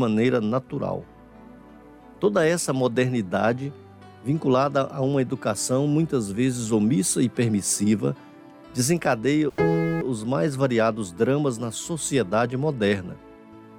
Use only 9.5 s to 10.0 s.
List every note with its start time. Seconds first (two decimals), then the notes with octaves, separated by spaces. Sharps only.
9.58 E3 G#4